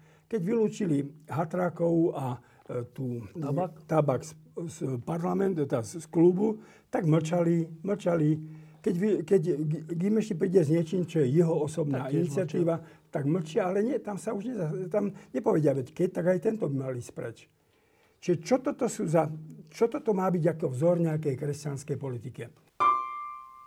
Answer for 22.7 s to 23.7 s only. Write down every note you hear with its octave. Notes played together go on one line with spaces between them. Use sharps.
C6 D6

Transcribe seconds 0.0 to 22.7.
Keď vylúčili Hatrákov a e, tú tabak, tabak z, z parlamentu, teda z klubu, tak mlčali, mlčali keď, vy, keď Gimeš príde s niečím, čo je jeho osobná tak iniciatíva, mlčia. tak mlčia, ale nie, tam sa už ne, tam nepovedia, veď keď, tak aj tento by mal ísť preč. Čiže čo toto, sú za, čo toto má byť ako vzor nejakej kresťanskej politike,